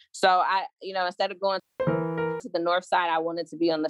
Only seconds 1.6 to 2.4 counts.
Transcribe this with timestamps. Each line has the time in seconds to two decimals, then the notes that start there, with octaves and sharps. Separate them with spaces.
1.80 C5
1.87 E3 A#4
2.18 A#4